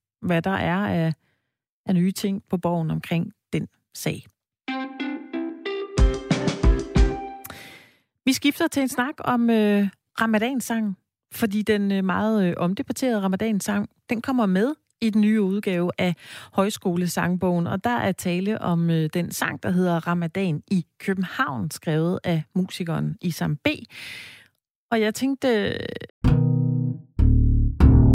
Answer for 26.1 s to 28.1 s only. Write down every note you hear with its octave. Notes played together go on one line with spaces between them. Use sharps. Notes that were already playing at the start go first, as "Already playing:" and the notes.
B2 D#3
D1
D1 C2